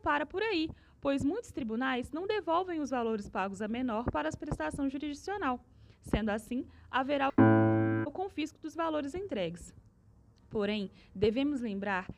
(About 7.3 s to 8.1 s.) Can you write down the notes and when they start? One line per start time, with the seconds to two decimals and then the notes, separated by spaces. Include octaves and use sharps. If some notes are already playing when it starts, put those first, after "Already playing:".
7.38 A2